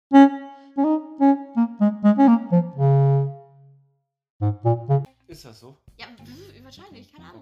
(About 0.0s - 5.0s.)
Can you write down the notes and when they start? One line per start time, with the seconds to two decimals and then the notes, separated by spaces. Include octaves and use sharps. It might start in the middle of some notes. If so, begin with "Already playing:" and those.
0.13 C#4
0.78 C#4
0.84 D#4
1.21 C#4
1.56 A#3
1.81 G#3
2.04 G#3
2.18 C#4
2.28 A#3
2.52 F3
2.76 C#3
4.41 G#2
4.65 A#2
4.89 C#3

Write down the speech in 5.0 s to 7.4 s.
Ist das so? Ja, wahrscheinlich, keine Ahnung.